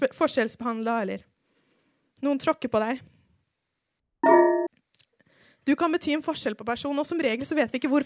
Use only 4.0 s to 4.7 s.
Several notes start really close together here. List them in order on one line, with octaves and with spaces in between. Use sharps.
E4 E5 G#4 F4 D#5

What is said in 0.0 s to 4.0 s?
forskjellsbehandla eller noen tråkker på deg.